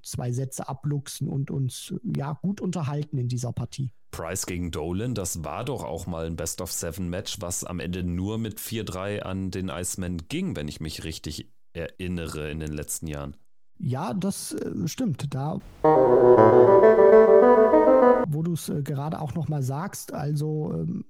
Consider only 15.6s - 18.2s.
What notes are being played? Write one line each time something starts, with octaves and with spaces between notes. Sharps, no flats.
D#3
C3
B2
C3
B2
A2
B2
G3
A3
G3
A3
G3
B3
A3
D#4
C4
B3